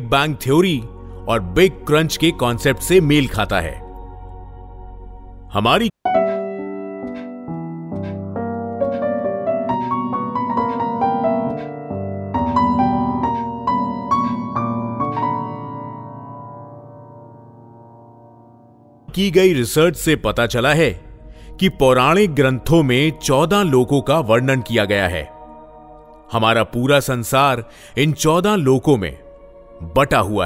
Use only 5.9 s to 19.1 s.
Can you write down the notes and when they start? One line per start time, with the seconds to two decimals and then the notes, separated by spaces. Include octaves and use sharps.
6.05 F#5
6.14 G3 E5
6.59 D4
7.03 B3
7.48 E3
7.92 G2
8.36 A#3
8.80 C#4 C#5
9.02 D5
9.24 G4 D5
9.47 E5
9.69 B2 A#5
9.91 C#6
10.13 B3 C#6
10.35 B5
10.50 A#5
10.57 A#3 B5
10.80 A#5
11.01 A#3 G5
11.24 E5
11.46 D3
11.90 G2
12.34 E2 A#5
12.56 B5
12.79 B2 G5
13.23 A#3 A#5
13.67 C#4 B5
14.11 A#2 C#6
14.55 A#2 D6
15.00 D3 C#6
15.17 A#5
15.22 B5